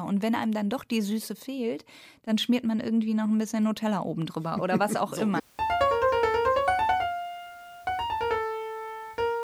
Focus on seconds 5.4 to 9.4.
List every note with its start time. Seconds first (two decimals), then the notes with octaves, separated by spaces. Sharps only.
5.59 A5
5.70 F5
5.81 C#5
5.91 A#4
6.02 C5
6.12 A#4
6.23 A4
6.34 A#4
6.45 C5
6.56 C#5
6.68 F#5
6.79 A5
6.89 F#5
7.00 F5
7.87 F#5
7.99 A#5
8.10 A5
8.21 A#4
8.31 A4
9.18 A#4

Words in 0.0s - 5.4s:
Und wenn einem dann doch die Süße fehlt, dann schmiert man irgendwie noch ein bisschen Nutella oben drüber oder was auch immer.